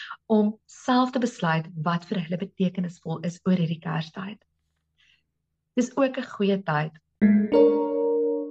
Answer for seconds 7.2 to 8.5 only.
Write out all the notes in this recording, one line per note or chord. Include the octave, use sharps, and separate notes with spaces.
G#3 A3
D4 A#4 C#5